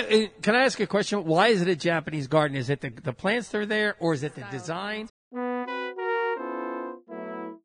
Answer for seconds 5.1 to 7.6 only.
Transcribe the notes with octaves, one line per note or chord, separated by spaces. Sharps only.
B3
C4 F#4 B4
F#4 A#4
B3 C#4 E4 F4 A4 C5
F#3 A3 B3 E4